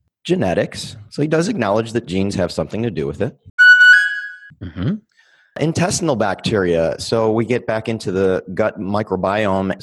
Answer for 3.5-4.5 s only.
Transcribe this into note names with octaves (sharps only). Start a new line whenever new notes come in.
F#6
F#6
G#6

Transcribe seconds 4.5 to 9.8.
Mm-hmm. Intestinal bacteria. So we get back into the gut microbiome.